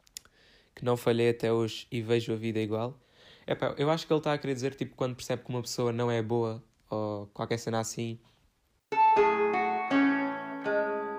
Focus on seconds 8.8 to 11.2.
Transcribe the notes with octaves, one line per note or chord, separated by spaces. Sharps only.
A4
A2 F#3 A3 G#4
F#4
A2 E3 A3 C#4
A2 G#3